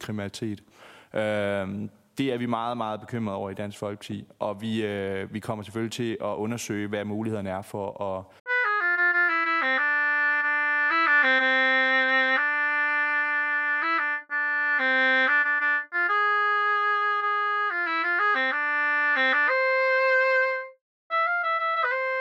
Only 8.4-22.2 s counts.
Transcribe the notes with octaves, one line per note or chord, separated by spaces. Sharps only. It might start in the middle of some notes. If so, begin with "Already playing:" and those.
B4
G#4
F4
F4
F4
E4
E4
C4
D4
D4
E4
D4
C4
C4
D4
E4
D4
D4
C4
D4
D4
D4
F4
G#4
G#4
F4
E4
F4
G#4
C4
D4
C4
D4
C5
E5
F5
E5
E5
E5
B4
C5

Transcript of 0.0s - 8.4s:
kriminalitet. Øhm, det er vi meget, meget bekymrede over i Dansk Folkeparti, og vi, øh, vi kommer selvfølgelig til at undersøge, hvad mulighederne er for at